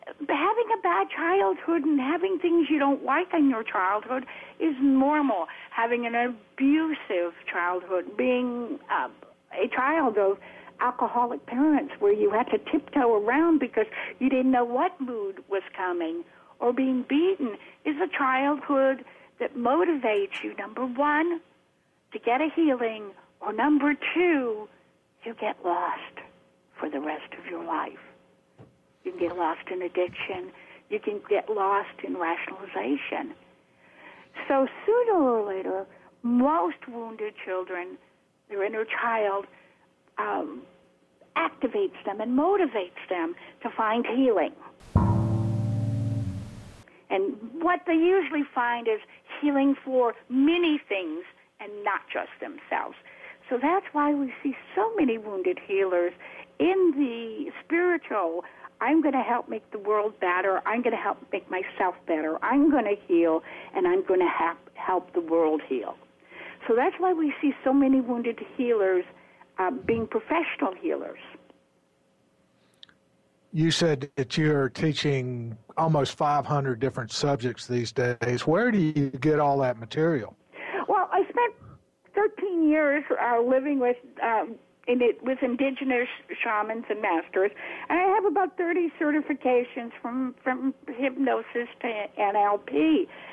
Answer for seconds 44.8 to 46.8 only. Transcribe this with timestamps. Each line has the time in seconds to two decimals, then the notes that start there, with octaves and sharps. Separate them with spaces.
44.95 F#2 A2 C3 G3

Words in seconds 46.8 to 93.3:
And what they usually find is healing for many things and not just themselves. So that's why we see so many wounded healers in the spiritual. I'm going to help make the world better. I'm going to help make myself better. I'm going to heal, and I'm going to help, help the world heal. So that's why we see so many wounded healers uh, being professional healers you said that you're teaching almost 500 different subjects these days. Where do you get all that material? Well, I spent 13 years uh, living with um, in it, with indigenous shamans and masters, and I have about 30 certifications from from hypnosis to NLP,